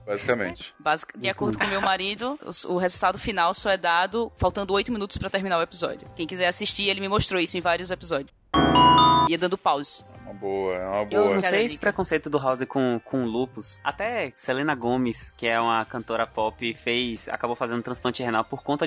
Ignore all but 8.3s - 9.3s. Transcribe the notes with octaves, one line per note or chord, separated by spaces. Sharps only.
D#2 C#3 E3 B3 C#6
B5
D#6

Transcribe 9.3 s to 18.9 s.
Ia dando pause. Uma boa, é uma Eu boa. não Cara, sei esse preconceito do House com, com lupus. Até Selena Gomes, que é uma cantora pop, fez, acabou fazendo transplante renal por conta